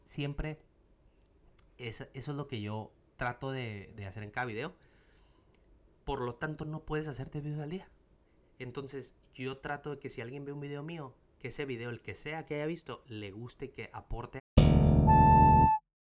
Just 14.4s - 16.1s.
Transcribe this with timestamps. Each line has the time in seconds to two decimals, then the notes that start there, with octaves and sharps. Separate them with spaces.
14.57 E1 D2
15.07 A5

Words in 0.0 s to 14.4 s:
siempre eso es lo que yo trato de, hacer en cada video. Por lo tanto, no puedes hacerte videos al día. Entonces, yo trato de que si alguien ve un video mío, que ese video, el que sea que haya visto, le guste, que aporte